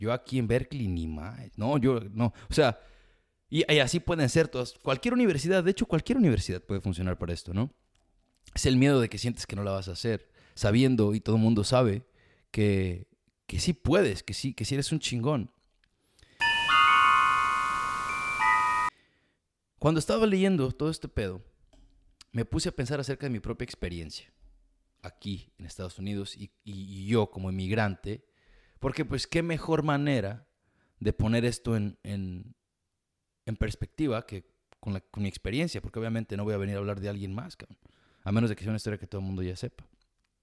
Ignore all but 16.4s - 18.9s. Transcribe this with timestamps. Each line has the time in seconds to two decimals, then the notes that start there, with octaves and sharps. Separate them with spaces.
16.41 A#5 A6 D#7 F#7
16.68 C#6 D#6 F6 F#6 C7 F7
16.88 C6 C#7
18.09 D7
18.40 A5 B5 D#6 A#6 B6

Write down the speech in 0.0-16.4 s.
Yo aquí en Berkeley ni más. No, yo no. O sea, y, así pueden ser todas. Cualquier universidad, de hecho, cualquier universidad puede funcionar para esto, ¿no? Es el miedo de que sientes que no la vas a hacer, sabiendo y todo el mundo sabe que, que sí puedes, que sí, que sí eres un chingón.